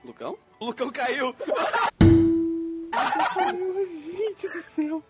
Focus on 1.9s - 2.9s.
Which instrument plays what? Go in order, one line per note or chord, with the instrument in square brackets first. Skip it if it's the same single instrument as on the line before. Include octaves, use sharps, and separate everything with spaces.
[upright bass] E4